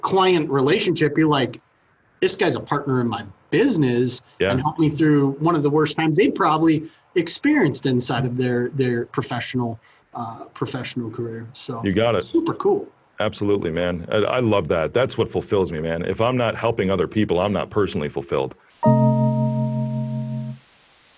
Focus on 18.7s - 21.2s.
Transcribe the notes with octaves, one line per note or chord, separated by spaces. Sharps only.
C3 A3 D#5 A#5